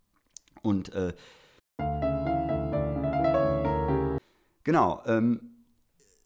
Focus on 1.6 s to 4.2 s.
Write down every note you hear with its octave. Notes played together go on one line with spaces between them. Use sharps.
D2 F5
C#3 E5
E3 F5
D2 E5
D2 D5
C#3
E5
F5
E3 E5
C#5
D2
D2 A#4
C#3 G4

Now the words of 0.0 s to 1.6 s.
Und äh,